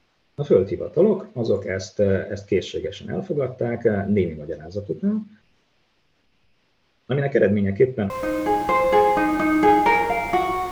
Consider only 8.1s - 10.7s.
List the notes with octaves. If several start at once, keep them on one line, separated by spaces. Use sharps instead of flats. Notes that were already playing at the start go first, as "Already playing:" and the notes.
Already playing: C5
D#4
G#4
C5
G#4
D#4
D#4
G#4
A#4
F5
F#4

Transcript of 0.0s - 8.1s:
A földhivatalok azok ezt, ezt készségesen elfogadták, némi magyarázat után, aminek eredményeképpen